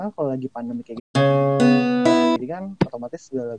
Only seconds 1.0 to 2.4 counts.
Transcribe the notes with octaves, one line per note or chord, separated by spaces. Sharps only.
C#3
B3
E4